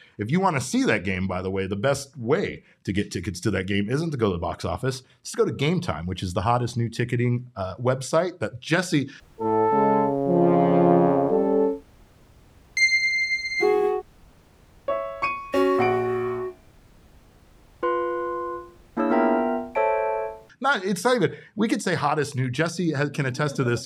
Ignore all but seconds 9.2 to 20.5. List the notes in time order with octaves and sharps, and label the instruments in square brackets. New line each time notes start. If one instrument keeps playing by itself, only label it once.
[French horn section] A2 [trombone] A4
[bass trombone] C#3 [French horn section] G#3
[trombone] F2 [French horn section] F3
[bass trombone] G3 [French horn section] C#4 A4
[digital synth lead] C7
[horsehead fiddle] F#4 G#4
[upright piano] C#5 E5
C#6 C#7 D#7
[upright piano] C#4 [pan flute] F#4
[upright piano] A#1 F#5 D7
[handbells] F4 B4 C6
A#3 D4 E4 G#4 C#5 E6
B3 F4 A#4 E5 G5 A#5
A4 C5 C#5 E5 A5 D7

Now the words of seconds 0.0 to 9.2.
If you want to see that game, by the way, the best way to get tickets to that game isn't to go to the box office. It's to go to Gametime, which is the hottest new ticketing uh, website that Jesse.